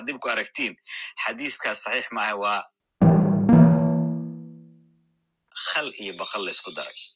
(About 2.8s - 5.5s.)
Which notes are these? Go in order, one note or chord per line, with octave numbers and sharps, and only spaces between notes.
A2 D#3 E3 G3
E3 A#3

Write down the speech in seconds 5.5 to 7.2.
khal iyo baqal laysku daray.